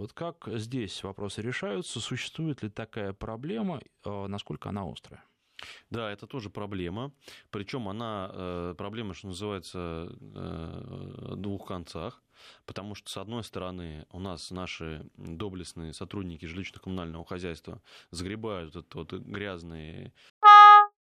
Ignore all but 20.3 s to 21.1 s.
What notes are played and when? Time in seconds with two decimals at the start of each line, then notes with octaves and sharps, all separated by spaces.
20.45 G#4